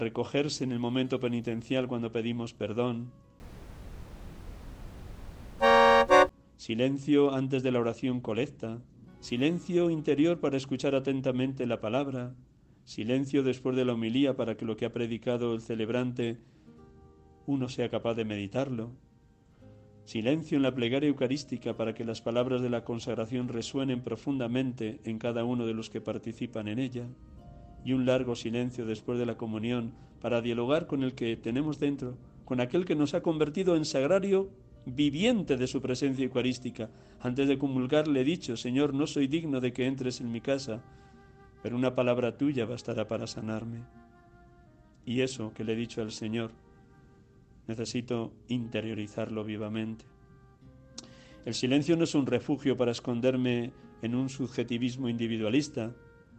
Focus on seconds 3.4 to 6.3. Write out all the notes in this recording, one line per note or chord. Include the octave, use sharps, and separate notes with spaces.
A#3 C#5 G5 A#5
D4 F#4 C5 C#5 A#5 D6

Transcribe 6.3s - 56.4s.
silencio antes de la oración colecta, silencio interior para escuchar atentamente la palabra, silencio después de la homilía para que lo que ha predicado el celebrante uno sea capaz de meditarlo, Silencio en la plegaria eucarística para que las palabras de la consagración resuenen profundamente en cada uno de los que participan en ella. Y un largo silencio después de la comunión para dialogar con el que tenemos dentro, con aquel que nos ha convertido en sagrario viviente de su presencia eucarística. Antes de comulgar le he dicho, Señor, no soy digno de que entres en mi casa, pero una palabra tuya bastará para sanarme. Y eso que le he dicho al Señor, Necesito interiorizarlo vivamente. El silencio no es un refugio para esconderme en un subjetivismo individualista,